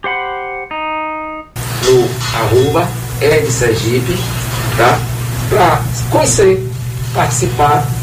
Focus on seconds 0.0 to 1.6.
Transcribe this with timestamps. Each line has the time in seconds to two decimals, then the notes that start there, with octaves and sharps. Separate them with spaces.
0.04 G4 C5 F#5 B5
0.71 D#4